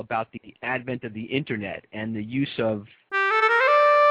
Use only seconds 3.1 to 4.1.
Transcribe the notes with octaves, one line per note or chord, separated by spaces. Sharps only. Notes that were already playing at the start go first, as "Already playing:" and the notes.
G4
A4
A4
A#4
C5
D5